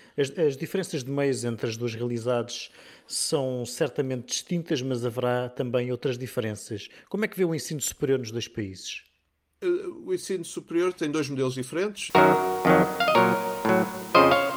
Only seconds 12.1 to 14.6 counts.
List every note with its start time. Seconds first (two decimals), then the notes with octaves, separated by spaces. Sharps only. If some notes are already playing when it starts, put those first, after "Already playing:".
12.15 F#2 D#3 F#3 F#4 A#4
12.65 F2 D#3 F#3
13.00 F5
13.08 D#5
13.15 A#2 F#3 A#4 C#5
13.65 A2 F#3
14.15 F2 C#3 F3 C5 D#5
14.31 C#5 F5